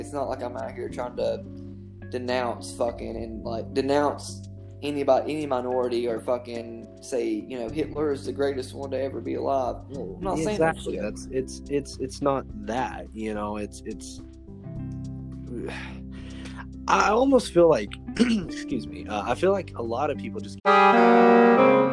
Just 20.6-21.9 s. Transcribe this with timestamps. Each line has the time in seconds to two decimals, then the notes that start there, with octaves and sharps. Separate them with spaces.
20.66 G3 G#4
20.93 F#3 G3 A#3
21.56 G#2 C#3 G#3 C4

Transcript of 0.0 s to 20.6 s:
It's not like I'm out here trying to denounce fucking and like denounce anybody, any minority, or fucking say you know Hitler is the greatest one to ever be alive. I'm not saying that exactly. That's it's it's it's not that. You know, it's it's. I almost feel like, excuse me, uh, I feel like a lot of people just